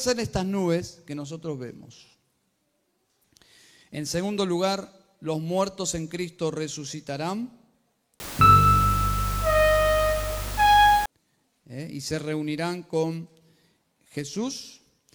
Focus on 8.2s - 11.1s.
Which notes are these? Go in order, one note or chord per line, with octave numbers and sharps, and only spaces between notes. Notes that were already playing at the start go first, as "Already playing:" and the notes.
G1 E6
D#5
G#5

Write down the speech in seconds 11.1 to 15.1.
¿eh? y se reunirán con Jesús.